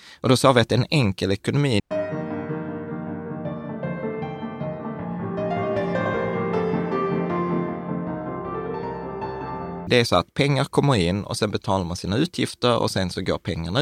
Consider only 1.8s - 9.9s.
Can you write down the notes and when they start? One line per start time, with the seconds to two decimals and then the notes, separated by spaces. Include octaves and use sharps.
1.91 G2 D#5
2.10 D#3 A#3
2.30 G2
2.49 D#3 A#3
2.68 G2
2.88 D#3 A#3
3.07 G2
3.26 D#3 A#3
3.45 D#2 D5
3.64 D3
3.69 A3
3.83 D#2 C5
4.03 D3 A3 A4
4.21 D#2 G5
4.41 D3 A3
4.60 D#2 D#5
4.79 D3
4.84 A3
4.99 A#1
5.19 A2 G3
5.37 A#1 D#5
5.50 F5
5.56 A2 G3
5.63 D#5
5.76 A#1 D5
5.95 A2 G3 C5
6.06 C5
6.14 A#1 A#4
6.33 A2 G3
6.53 F2 A4
6.72 D#3 A3 C4
6.91 F2 G4
7.11 D#3 A3 C4
7.29 F2 F4
7.49 D#3 A3 C4
7.68 F2
7.87 D#3 A3 C4
8.07 C2 D#4
8.26 C3 G3 C4 F4
8.45 C2 G4
8.54 A4
8.64 C3 G3 C4 A#4
8.74 A5
8.83 C2 A#5
9.02 C3 G3 C4
9.21 C2 A5
9.41 C3 G3 C4 A5
9.61 F2